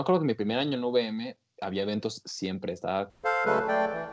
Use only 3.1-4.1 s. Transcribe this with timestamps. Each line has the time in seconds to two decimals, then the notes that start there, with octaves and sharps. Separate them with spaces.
3.24 A4 C5 F5
3.45 C#3 F#3 G#3 A3 A4 B4
3.68 A3 D5 G5
3.93 E3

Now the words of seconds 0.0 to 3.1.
acuerdo que mi primer año en VM había eventos siempre, estaba